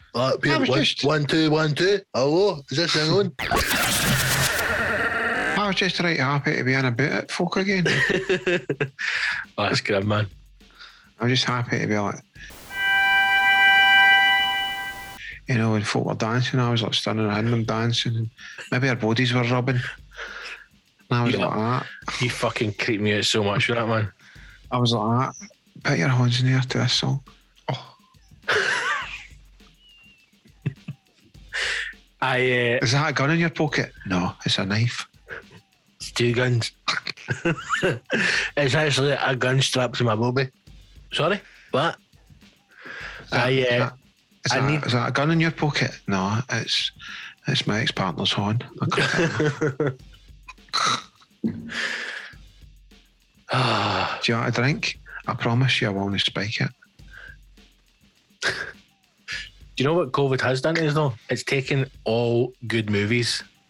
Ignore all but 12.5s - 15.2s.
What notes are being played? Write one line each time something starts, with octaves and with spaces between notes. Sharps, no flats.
G5 B5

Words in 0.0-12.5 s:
Ah, right, one, just... one, two, one, two. Hello, is this thing on? I was just right happy to be in a bit at folk again. that's good, man. I was just happy to be like,